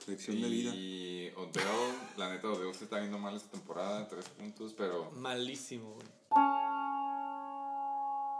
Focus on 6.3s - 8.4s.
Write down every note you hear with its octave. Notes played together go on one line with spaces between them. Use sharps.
C#4 A5